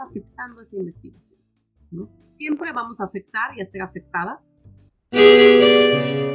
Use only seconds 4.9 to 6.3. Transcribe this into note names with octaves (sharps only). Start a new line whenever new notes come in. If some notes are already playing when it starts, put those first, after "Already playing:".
B3 G4 G#4
D5
C#3